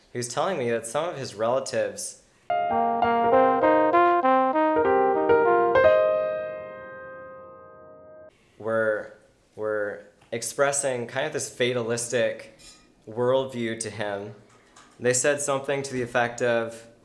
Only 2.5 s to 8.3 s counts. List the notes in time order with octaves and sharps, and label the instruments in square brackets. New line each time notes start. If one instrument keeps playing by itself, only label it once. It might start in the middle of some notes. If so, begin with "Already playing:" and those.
Already playing: [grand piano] D#5 F5
[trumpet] A#3 [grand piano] G5
[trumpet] A#3 [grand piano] F5
[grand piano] A#4
[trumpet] C4 [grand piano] C5
[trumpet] D#4 [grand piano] C5
[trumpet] F4
C4
D#4
[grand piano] A#4
[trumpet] C4 [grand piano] G4
[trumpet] D#4
[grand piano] A#4
[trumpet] F4
[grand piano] C5
D#5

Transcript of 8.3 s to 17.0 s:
were, were expressing kind of this fatalistic worldview to him. They said something to the effect of,